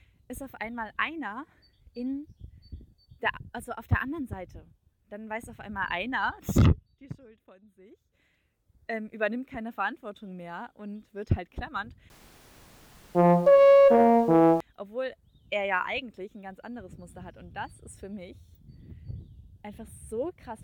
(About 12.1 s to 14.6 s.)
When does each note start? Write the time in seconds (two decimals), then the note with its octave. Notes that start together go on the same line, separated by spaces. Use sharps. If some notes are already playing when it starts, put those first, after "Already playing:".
13.16 F3
13.47 C#5
13.91 A#3
14.28 E3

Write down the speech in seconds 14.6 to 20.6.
obwohl er ja eigentlich ein ganz anderes Muster hat. Und das ist für mich einfach so krass,